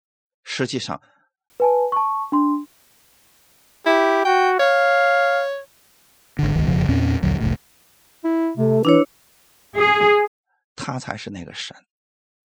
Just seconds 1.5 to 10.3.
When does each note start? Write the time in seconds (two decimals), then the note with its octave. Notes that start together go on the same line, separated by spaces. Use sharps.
1.60 B4 G#5 A5
1.92 A5 C#6
2.32 D4 C6
3.86 E4 G4
4.25 F#4 G5
4.60 C#5 F5
6.39 G#1 D3
6.56 G1 C#2 D#3
6.67 E1 F2 C#3 F3
6.89 E2 A#2 C4 C#4
7.22 A#1 D#2 D3 F#3
7.41 F#1 C#2 A2
8.24 E4
8.57 C3 A3
8.85 E3 D4 E4 B4 C#5
9.77 G#4